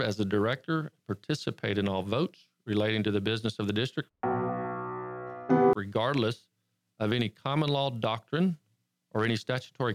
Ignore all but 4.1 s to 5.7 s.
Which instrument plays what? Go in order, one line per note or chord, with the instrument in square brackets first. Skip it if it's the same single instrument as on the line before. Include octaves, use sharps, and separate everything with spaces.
[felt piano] B1
[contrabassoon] C3 [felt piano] E3 B3